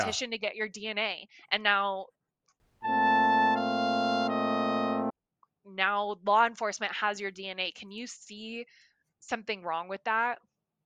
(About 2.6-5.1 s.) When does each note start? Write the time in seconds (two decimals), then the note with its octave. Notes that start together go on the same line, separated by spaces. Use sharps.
2.82 A#2 A3 C4 A5
3.54 F5
4.27 D#5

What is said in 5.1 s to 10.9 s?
now law enforcement has your dna can you see something wrong with that